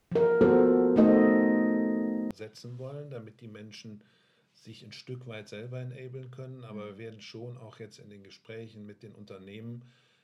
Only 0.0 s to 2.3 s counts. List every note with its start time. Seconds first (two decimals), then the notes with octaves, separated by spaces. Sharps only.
0.12 F3 A#4
0.41 F3 B3 F#4 A4 C5
0.96 A3 B3 D#4 A4 C5 D#5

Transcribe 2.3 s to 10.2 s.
setzen wollen, damit die Menschen sich ein Stück weit selber enablen können. Aber mhm. wir werden schon auch jetzt in den Gesprächen mit den Unternehmen